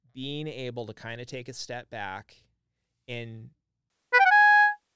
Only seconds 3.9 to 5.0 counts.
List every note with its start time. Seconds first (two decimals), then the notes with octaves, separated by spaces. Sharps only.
4.13 B4
4.19 G5
4.25 F#5
4.31 G#5